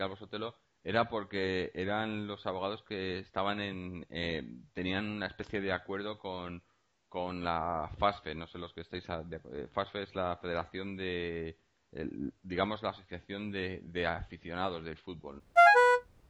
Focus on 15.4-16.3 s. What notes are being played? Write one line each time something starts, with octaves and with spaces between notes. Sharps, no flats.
F5
G#5
B4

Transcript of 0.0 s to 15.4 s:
Calvo Sotelo era porque eran los abogados que estaban en, eh, tenían una especie de acuerdo con, con la FASFE, no sé los que estáis, FASFE es la Federación de, digamos, la asociación de, aficionados del fútbol,